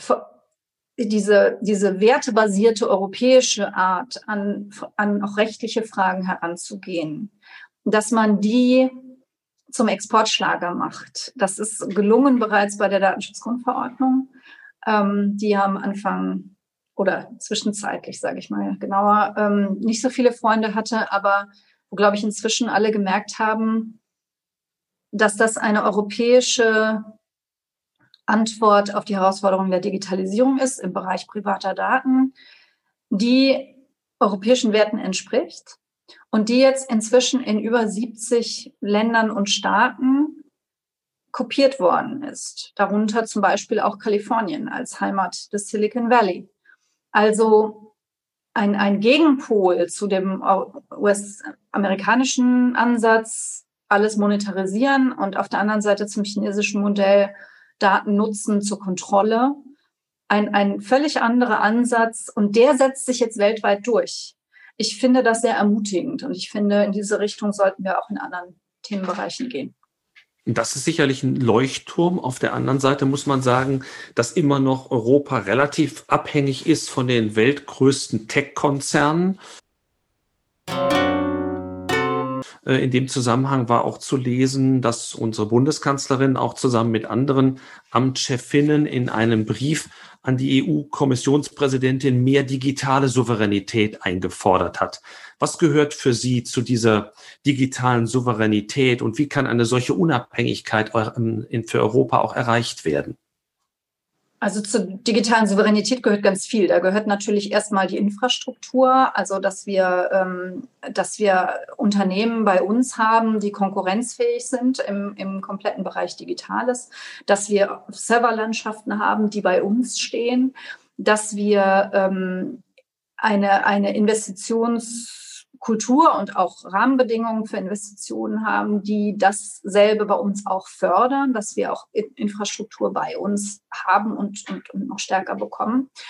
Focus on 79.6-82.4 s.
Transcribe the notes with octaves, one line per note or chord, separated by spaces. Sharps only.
C3 F3 F#3
F#2 D4 F#4
C3 F#4 A4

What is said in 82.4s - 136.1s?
Äh, in dem Zusammenhang war auch zu lesen, dass unsere Bundeskanzlerin auch zusammen mit anderen Amtschefinnen in einem Brief an die EU-Kommissionspräsidentin mehr digitale Souveränität eingefordert hat. Was gehört für Sie zu dieser digitalen Souveränität und wie kann eine solche Unabhängigkeit ähm, für Europa auch erreicht werden? Also zur digitalen Souveränität gehört ganz viel. Da gehört natürlich erstmal die Infrastruktur, also dass wir, ähm, dass wir Unternehmen bei uns haben, die konkurrenzfähig sind im, im kompletten Bereich Digitales, dass wir Serverlandschaften haben, die bei uns stehen, dass wir ähm, eine, eine Investitions Kultur und auch Rahmenbedingungen für Investitionen haben, die dasselbe bei uns auch fördern, dass wir auch Infrastruktur bei uns haben und, und, und noch stärker bekommen.